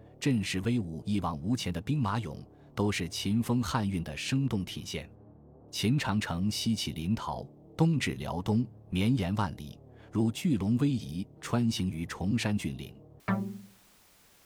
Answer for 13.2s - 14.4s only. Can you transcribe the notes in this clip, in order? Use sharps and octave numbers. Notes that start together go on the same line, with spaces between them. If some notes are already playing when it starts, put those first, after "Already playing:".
A2 F#3 G3